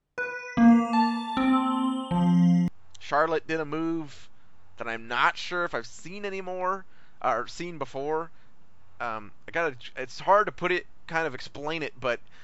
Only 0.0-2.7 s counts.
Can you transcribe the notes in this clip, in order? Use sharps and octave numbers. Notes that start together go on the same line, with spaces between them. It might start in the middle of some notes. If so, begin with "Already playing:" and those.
B4
A#3
A5
C4
F3